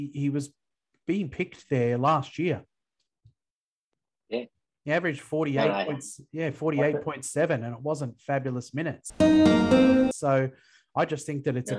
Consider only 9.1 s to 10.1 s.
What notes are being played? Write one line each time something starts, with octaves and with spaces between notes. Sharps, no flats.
D#4
A#3
C4